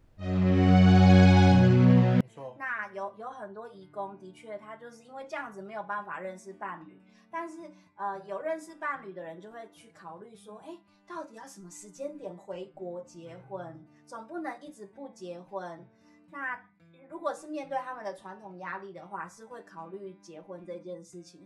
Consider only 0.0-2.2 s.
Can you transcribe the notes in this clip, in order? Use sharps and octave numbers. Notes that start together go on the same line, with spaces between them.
F#2 F#3 D#5
F#5
G#5
F#5
B2 F#3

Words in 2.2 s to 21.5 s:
没错。那有有很多移工，的确他就是因为这样子没有办法认识伴侣。但是呃，有认识伴侣的人就会去考虑说，哎，到底要什么时间点回国结婚？总不能一直不结婚。那如果是面对他们的传统压力的话，是会考虑结婚这件事情。